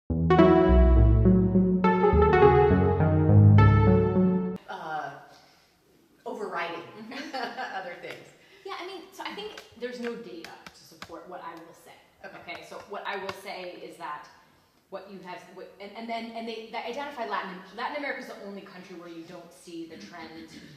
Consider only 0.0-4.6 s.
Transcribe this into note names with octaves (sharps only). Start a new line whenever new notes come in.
E2
F#4
F#3 E4
B1
A2
F#3
F#3
F#3 A4
G#4
D#2
A4
F#4
C#3 G#4
F#2
D#3
G#2
C#2 A4
F#3
F#3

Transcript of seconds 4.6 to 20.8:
uh, overriding Mm-hmm. other things. Yeah, I mean, so I think there's no data to support what I will say. Okay. so what I will say is that what you have, what, and, and then and they, they identify Latin Latin America is the only country where you don't see the trend